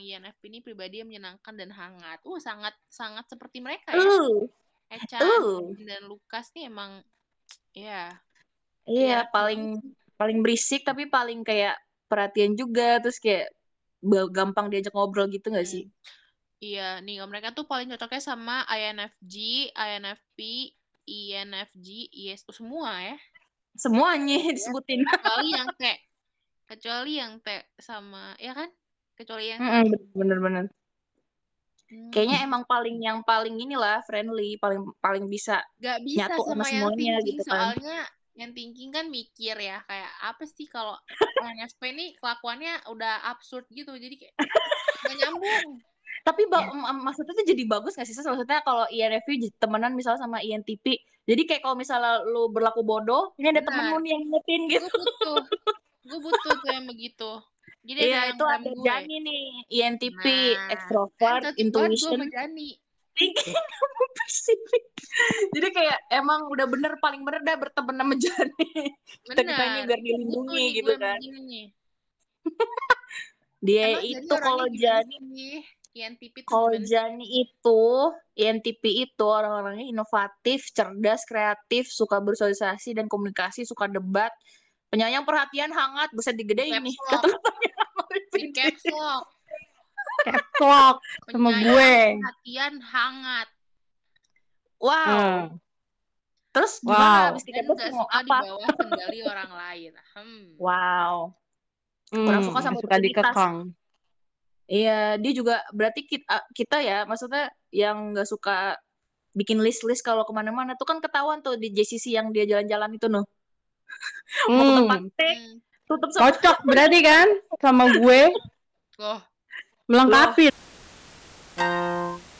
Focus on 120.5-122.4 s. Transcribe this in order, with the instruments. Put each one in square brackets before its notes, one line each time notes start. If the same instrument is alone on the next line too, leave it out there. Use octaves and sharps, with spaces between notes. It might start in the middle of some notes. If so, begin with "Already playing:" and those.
[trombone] F3 [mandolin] C5 A#5